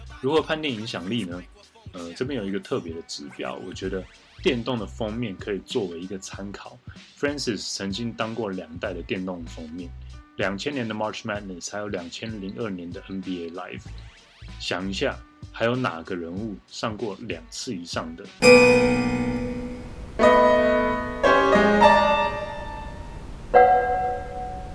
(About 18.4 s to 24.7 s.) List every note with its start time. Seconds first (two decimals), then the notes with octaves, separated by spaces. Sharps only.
18.42 B1 A#2 B3 D6 D#6
20.19 A3 B3 D#5
21.23 C#4 G4 C5 C#5
21.52 G#3 D#5
21.81 D5 A5 A#5
23.54 B4 C#5 F#5 E6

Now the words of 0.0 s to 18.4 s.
如何判定影响力呢？呃，这边有一个特别的指标，我觉得电动的封面可以作为一个参考。Francis 曾经当过两代的电动封面。两千年的 March Madness，还有两千零二年的 NBA Live，想一下，还有哪个人物上过两次以上的